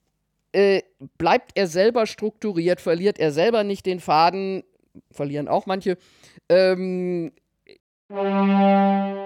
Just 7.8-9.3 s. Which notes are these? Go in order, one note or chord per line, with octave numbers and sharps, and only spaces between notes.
G3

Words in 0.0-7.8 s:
äh, bleibt er selber strukturiert, verliert er selber nicht den Faden, verlieren auch manche. Ähm,